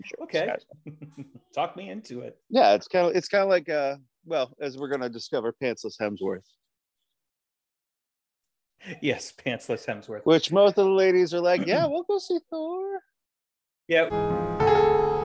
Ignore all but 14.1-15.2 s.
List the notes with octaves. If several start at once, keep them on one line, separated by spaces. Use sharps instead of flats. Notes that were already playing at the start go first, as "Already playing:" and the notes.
Already playing: G#2 E3 G#4
F3
D2 A4
G#4
A4